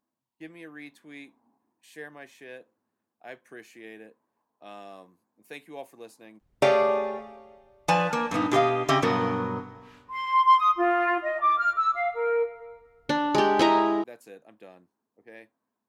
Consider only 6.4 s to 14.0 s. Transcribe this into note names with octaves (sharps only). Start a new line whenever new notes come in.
A3 G4 G#4 C#5 D5 F5
F3 B4 D5 G#5 A5
A#3
G2 A#2 B3 D#4
B2 G4 D#5 F5
C#3 C4 G4 D#5 E5
G2 B2 F#3 B3 A#4
C6
C6
D#6
F4
D#5
D6
F6
E6
F5
A#4
D4
G#3 G4
E4 D#5 A#5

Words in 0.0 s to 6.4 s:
give me a retweet, share my shit. I appreciate it. Um, thank you all for listening.